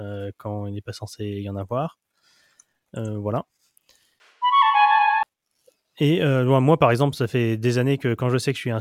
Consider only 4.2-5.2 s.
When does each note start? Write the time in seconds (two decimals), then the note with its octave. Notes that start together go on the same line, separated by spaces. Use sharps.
4.42 B5
4.52 C#6
4.62 A5
4.73 G#5
4.89 A5
4.98 G#5
5.08 A5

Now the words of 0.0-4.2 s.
quand il n'est pas censé y en avoir. Voilà.